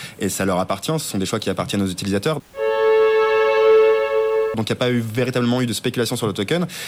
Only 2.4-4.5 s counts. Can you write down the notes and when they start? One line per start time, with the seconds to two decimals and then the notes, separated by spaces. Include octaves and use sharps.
2.57 A4 C#5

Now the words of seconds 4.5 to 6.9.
Donc il n'y a pas eu véritablement eu de spéculation sur le token.